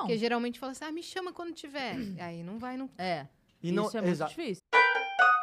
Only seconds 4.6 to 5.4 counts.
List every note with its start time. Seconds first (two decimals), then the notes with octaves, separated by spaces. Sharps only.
4.73 A#4 B4 G5 G6
4.95 G5
5.19 F#5 D#6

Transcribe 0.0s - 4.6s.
Porque geralmente fala assim, ah, me chama quando tiver. Aí não vai, não. É. E não, Isso é muito difícil.